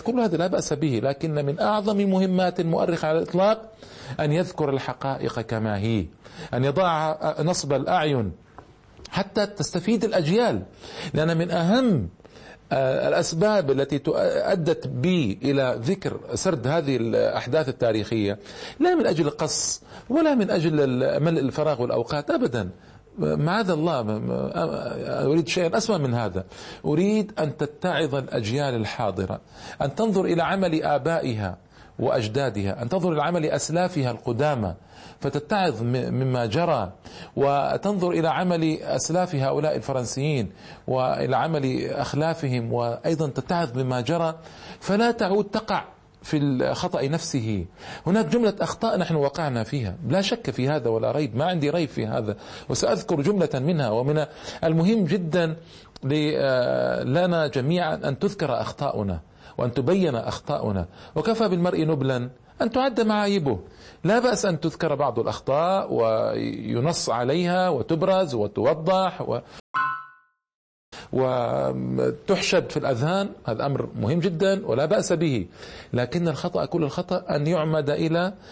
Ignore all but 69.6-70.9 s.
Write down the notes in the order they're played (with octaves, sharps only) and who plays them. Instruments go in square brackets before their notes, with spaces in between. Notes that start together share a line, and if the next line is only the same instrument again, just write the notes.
[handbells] C6 C#6 E6 F#6